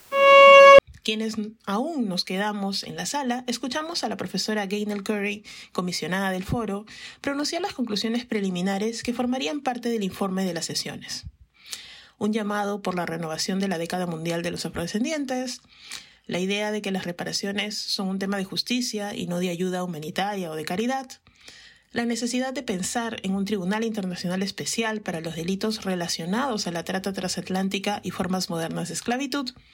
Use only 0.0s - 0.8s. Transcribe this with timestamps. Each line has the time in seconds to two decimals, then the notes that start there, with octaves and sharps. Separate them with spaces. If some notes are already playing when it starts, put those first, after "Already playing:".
0.17 C#5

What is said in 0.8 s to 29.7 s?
quienes aún nos quedamos en la sala, escuchamos a la profesora Gaynell Curry, comisionada del foro, pronunciar las conclusiones preliminares que formarían parte del informe de las sesiones un llamado por la renovación de la década mundial de los afrodescendientes, la idea de que las reparaciones son un tema de justicia y no de ayuda humanitaria o de caridad, la necesidad de pensar en un tribunal internacional especial para los delitos relacionados a la trata transatlántica y formas modernas de esclavitud,